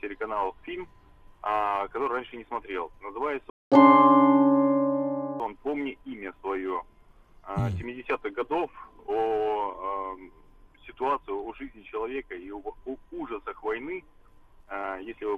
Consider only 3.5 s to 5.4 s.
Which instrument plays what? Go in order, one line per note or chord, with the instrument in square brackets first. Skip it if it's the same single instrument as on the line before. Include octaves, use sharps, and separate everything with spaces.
[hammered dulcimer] C#3 D4 C6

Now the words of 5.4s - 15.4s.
он «Помни имя свое». А, 70-х годов о а, ситуации, о жизни человека и о, о ужасах войны. А, если вы